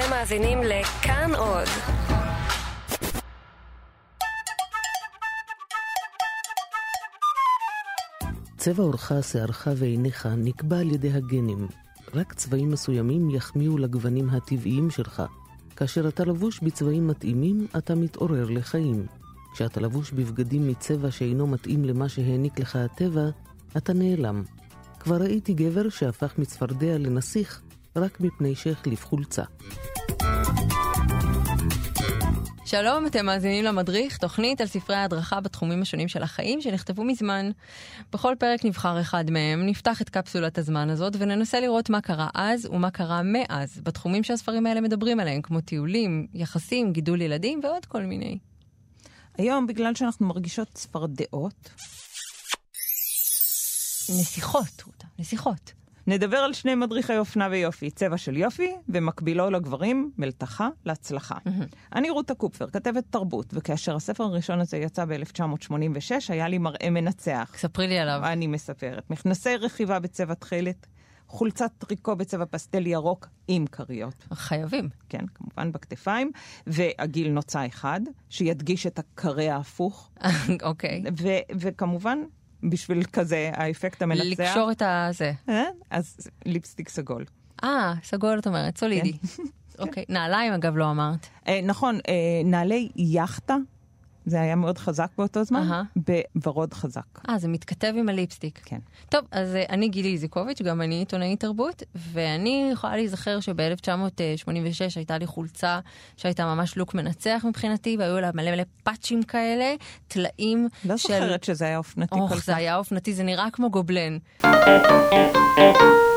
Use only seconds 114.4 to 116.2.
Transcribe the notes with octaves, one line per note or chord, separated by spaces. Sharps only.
D2 F5
D#5
D3 G3 F5
D#5
D2 D5
D3 G3
D2 C5
D3 G3
C5
D2 A#4